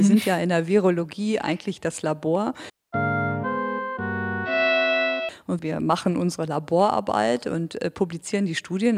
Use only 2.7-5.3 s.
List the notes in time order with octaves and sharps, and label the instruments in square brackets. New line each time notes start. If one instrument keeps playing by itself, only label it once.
[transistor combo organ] G#2 D3 A#3 [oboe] F5
[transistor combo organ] G#3 B3 [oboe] C5
[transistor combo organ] G2 A#3 [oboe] F#4
[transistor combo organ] C4 [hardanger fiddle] E5